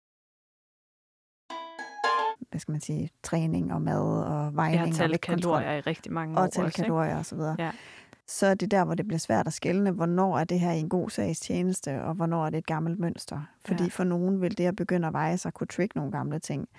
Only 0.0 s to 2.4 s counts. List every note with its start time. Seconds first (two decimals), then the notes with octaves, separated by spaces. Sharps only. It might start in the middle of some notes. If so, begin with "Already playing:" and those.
1.50 E4
1.79 G#5
2.03 D5 F5 G#5 C6
2.19 A4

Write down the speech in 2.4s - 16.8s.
hvad skal man sige, træning og mad og vejning. Jeg har talt kalorier i rigtig mange år. Og talt kalorier og så videre. Ja. Så er det der, hvor det bliver svært at skælne, hvornår er det her en god sags tjeneste, og hvornår er det et gammelt mønster. Fordi ja. for nogen vil det at begynde at veje sig kunne trigge nogle gamle ting.